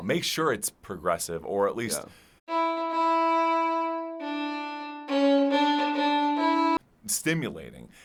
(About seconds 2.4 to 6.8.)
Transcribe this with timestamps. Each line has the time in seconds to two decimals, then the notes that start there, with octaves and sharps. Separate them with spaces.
2.49 E4
2.91 E4
4.21 D4
5.08 C#4
5.50 D4
5.94 D4
6.37 E4